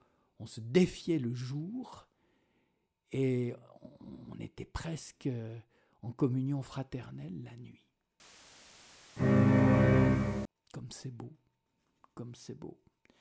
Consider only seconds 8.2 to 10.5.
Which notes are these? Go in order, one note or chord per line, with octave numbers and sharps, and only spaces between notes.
C2 G#2